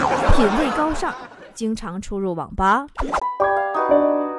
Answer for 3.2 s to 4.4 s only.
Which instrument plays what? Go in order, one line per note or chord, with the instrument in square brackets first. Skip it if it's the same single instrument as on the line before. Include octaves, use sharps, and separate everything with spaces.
[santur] B5
[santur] G4 [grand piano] D5 D6 G#6
[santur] F5
D#4 F#4 B4
[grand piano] D4 D5 D#5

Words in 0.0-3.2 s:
品味高尚，经常出入网吧、